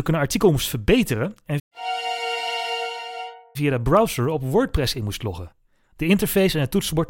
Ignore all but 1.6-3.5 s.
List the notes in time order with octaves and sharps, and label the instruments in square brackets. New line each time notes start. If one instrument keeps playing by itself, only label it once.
[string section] A#4 F5 F#5 F6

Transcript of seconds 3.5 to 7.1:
via de browser op WordPress in moest loggen. De interface en het toetsenbord